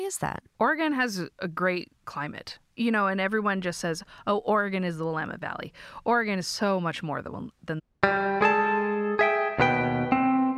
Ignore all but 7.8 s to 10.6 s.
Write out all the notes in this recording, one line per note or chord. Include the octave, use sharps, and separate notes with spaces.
G3
G#3 G#4 A4 A5
G#4 E5 G5
D#2 B2 B4 G5
C4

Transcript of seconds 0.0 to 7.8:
is that? Oregon has a great climate. You know, and everyone just says, oh, Oregon is the Willamette Valley. Oregon is so much more than than